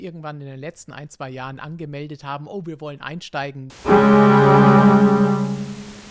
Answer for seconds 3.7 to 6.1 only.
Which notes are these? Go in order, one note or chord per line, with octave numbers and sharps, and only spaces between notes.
C#3 G3 G#3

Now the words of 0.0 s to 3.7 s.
irgendwann in den letzten ein, zwei Jahren angemeldet haben. Oh, wir wollen einsteigen,